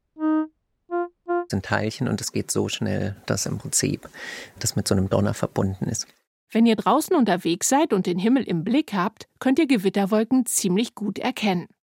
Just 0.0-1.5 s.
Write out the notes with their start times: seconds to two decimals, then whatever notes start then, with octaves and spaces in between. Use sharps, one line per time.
0.19 D#4
0.91 F4
1.29 F4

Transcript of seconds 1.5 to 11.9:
sind Teilchen und es geht so schnell, dass im Prinzip das mit so einem Donner verbunden ist. Wenn ihr draußen unterwegs seid und den Himmel im Blick habt, könnt ihr Gewitterwolken ziemlich gut erkennen.